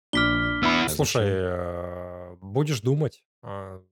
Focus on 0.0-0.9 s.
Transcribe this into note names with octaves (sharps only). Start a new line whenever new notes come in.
A#1 D4 D6 F6 B6 G7
B3 E4 B5 E6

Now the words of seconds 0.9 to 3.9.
слушай. Э, будешь думать. А,